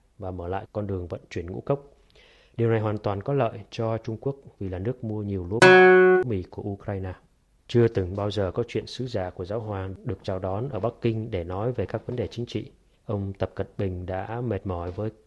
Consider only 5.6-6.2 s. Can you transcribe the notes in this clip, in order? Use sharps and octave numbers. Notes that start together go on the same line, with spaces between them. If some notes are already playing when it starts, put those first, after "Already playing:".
F#3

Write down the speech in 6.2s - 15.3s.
mì của Ukraine. Chưa từng bao giờ có chuyện sứ giả của giáo hoàng được chào đón ở Bắc Kinh để nói về các vấn đề chính trị. Ông Tập Cận Bình đã mệt mỏi với